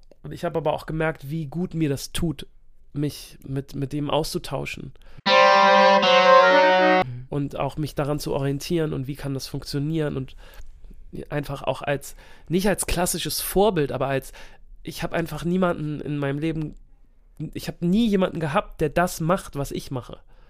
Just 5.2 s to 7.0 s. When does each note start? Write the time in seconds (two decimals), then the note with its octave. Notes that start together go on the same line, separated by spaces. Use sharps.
5.27 G3 C5
6.03 F#3 C5
6.22 C5
6.41 A#4
6.51 D4
6.61 D#4
6.69 F#4
6.79 D#4